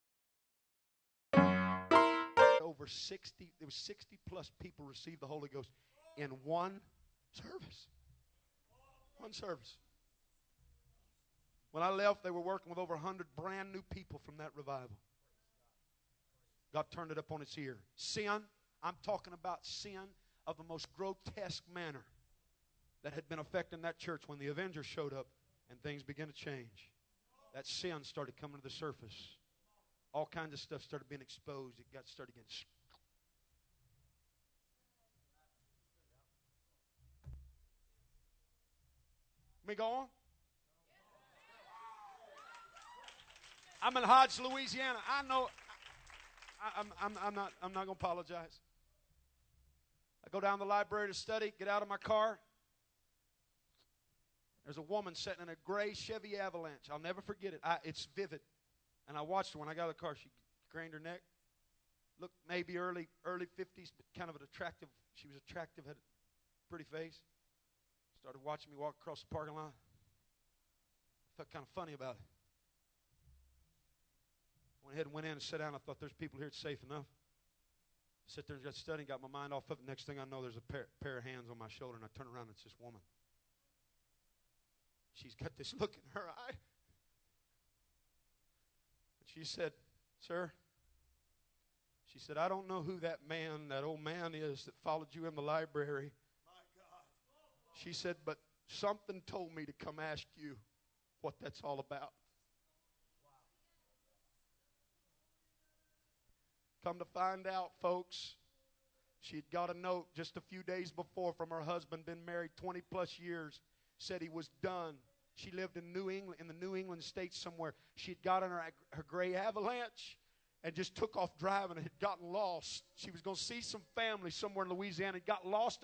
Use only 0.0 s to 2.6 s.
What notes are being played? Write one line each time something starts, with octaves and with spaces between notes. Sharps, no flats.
F#2 C#4
E4 A#4 C6
A#4 C5 D5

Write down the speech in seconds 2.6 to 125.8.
over 60, there was 60 plus people receive the Holy Ghost in one service. One service. When I left, they were working with over 100 brand new people from that revival. God turned it up on its ear. Sin, I'm talking about sin of the most grotesque manner. that had been affecting that church when the Avengers showed up and things began to change. That sin started coming to the surface. All kinds of stuff started being exposed. It got started getting. Me go on? I'm in Hodge, Louisiana. I know. I, am I'm, I'm not, I'm not going to apologize. I go down the library to study, get out of my car. There's a woman sitting in a gray Chevy Avalanche. I'll never forget it. I, it's vivid. And I watched her when I got out of the car. She craned her neck. Looked maybe early early 50s, but kind of an attractive. She was attractive, had a pretty face. Started watching me walk across the parking lot. I felt kind of funny about it. Went ahead and went in and sat down. I thought there's people here it's safe enough. Sit there and got studying, got my mind off of it. Next thing I know, there's a pair, pair of hands on my shoulder, and I turn around it's this woman. She's got this look in her eye. And she said, Sir, she said, I don't know who that man, that old man is that followed you in the library. My God. She said, but something told me to come ask you what that's all about. Come to find out, folks, she had got a note just a few days before from her husband, been married 20 plus years, said he was done. She lived in New England, in the New England states somewhere. She had got her, her gray avalanche and just took off driving and had gotten lost. She was going to see some family somewhere in Louisiana, and got lost